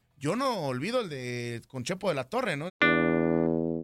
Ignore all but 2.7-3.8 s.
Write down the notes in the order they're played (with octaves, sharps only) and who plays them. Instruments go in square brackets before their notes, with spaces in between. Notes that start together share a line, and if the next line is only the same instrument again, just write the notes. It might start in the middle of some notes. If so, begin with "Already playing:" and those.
[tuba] E2 [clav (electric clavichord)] D4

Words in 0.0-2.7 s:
Yo no olvido el de con Chepo de la Torre, ¿no?